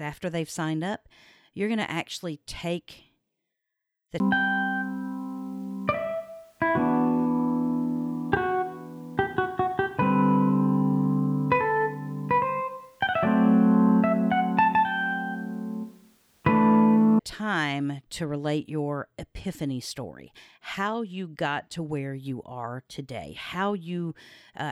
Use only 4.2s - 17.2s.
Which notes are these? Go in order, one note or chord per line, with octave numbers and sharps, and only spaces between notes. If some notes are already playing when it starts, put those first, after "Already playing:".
Already playing: G3 C4
G5
D5
E5
E4
E3 B3 D4 F#4
G4
F#4
G4
F#4
F#4
G4
D3 G3 C4 B4
B4
A4
B4
C5
G5
F#5
E5
F#3 A3 C4 D5
E5
F#5
A5
A5
G5
E3 A3 D4 B4